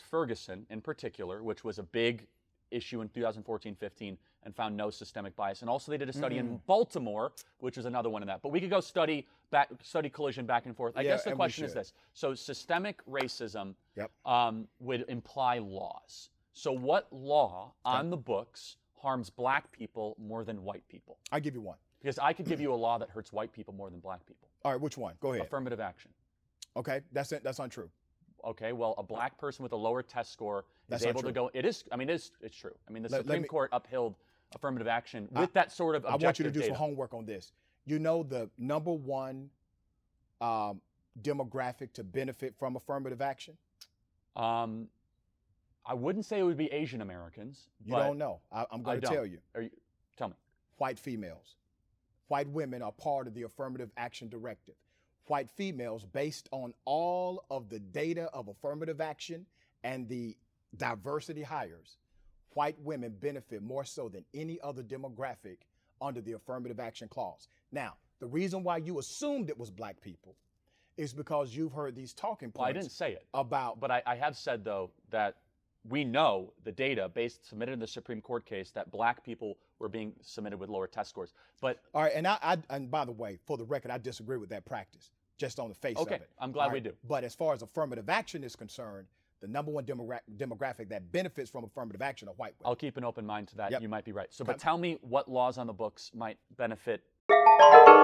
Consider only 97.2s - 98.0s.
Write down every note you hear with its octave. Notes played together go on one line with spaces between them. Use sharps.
G#4 E5 F5
A5
D5 A5 B5 C6
A4 A#4 D#5 F#5 B5
D#4 G#4 A#4 B4 A5 C#6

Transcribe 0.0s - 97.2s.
Ferguson in particular, which was a big issue in 2014-15 and found no systemic bias. And also they did a study in Baltimore, which was another one of that. But we could go study back study collision back and forth. I Yeah, guess the question is this. So systemic racism Yep. um, would imply laws. So what law on the books harms black people more than white people? I'll give you one. Because I could give you a law that hurts white people more than black people. All right, which one? Go ahead. Affirmative action. Okay, that's it. That's untrue. Okay, well, a black person with a lower test score That's is able to go. It is. I mean, it is. It's true. I mean, the Let- let Supreme me- Court upheld affirmative action with that sort of I want you to do data. some homework on this. You know the number one um, demographic to benefit from affirmative action? Um, I wouldn't say it would be Asian Americans. You don't know. I, I'm I going to tell you. Are you. Tell me. White females. White women are part of the affirmative action directive. White females, based on all of the data of affirmative action and the diversity hires, white women benefit more so than any other demographic under the affirmative action clause. Now, the reason why you assumed it was black people is because you've heard these talking points Well, I didn't say it. about But I, I have said though that we know the data based submitted in the Supreme Court case that black people were being submitted with lower test scores. But All right, and I, I and by the way, for the record, I disagree with that practice, just on the face Okay, of it. I'm glad All we do. But as far as affirmative action is concerned, the number one demogra- demographic that benefits from affirmative action are white women. I'll keep an open mind to that. Yep. You might be right. So, but tell me what laws on the books might benefit